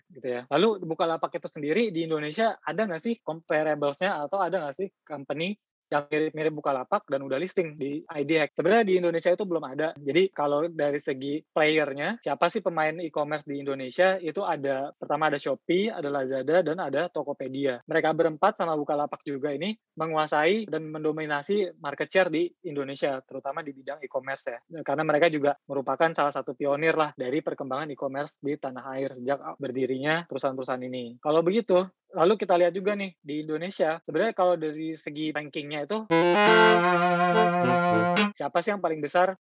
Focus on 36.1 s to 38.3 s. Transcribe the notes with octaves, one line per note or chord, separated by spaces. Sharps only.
E3
F3
G#3
F3 A3
A3
B2
A2
G#3